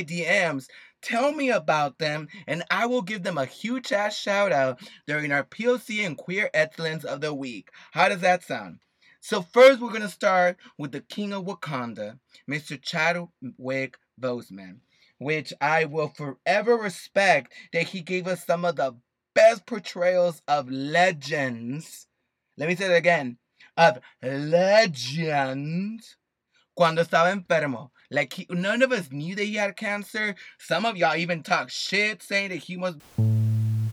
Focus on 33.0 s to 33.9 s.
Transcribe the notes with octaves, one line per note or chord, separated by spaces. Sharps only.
A2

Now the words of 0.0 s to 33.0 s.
DMs. Tell me about them, and I will give them a huge ass shout out during our POC and Queer Excellence of the Week. How does that sound? So, first, we're going to start with the King of Wakanda, Mr. Chadwick Boseman, which I will forever respect that he gave us some of the best portrayals of legends. Let me say it again. Of legends. Cuando estaba enfermo. Like, he, none of us knew that he had cancer. Some of y'all even talk shit saying that he must